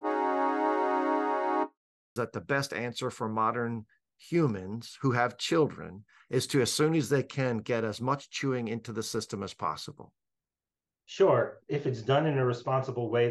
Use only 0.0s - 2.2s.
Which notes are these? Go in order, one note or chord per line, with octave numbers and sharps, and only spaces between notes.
C#4 D#4 F#4 G#4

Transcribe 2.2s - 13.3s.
that the best answer for modern humans who have children is to as soon as they can get as much chewing into the system as possible. Sure if it's done in a responsible way